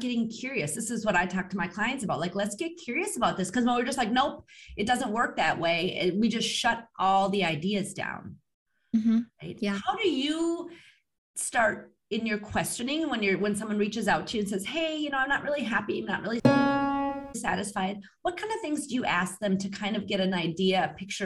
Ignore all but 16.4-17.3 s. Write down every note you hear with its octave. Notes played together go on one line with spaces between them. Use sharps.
C#4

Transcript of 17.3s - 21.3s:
satisfied. What kind of things do you ask them to kind of get an idea a picture